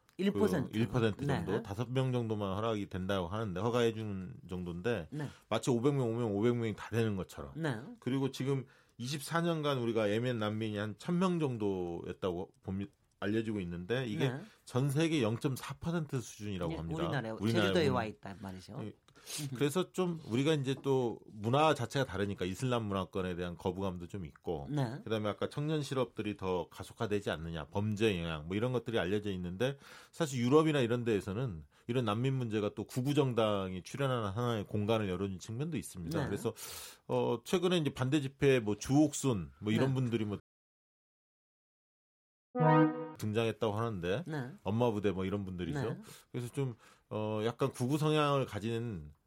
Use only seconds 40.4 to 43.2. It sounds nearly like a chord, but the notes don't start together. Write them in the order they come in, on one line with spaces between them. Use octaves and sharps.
B3 D#3 D#4